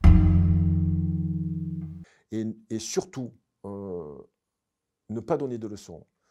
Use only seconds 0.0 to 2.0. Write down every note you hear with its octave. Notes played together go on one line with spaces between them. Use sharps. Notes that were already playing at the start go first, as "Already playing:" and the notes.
F2 D#3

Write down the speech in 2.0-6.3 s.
et, surtout euh, ne pas donner de leçons,